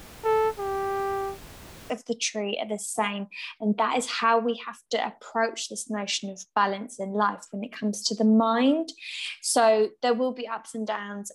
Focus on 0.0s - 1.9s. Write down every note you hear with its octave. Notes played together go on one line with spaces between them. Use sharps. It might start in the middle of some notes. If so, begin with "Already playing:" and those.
A4
G4